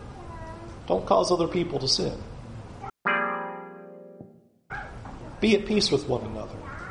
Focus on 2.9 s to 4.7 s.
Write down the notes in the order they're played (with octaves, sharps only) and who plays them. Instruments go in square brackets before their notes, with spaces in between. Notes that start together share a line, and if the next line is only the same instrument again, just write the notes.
[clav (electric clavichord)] F3 G3 A#3 C4 G#4 D5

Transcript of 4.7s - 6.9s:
Be at peace with one another.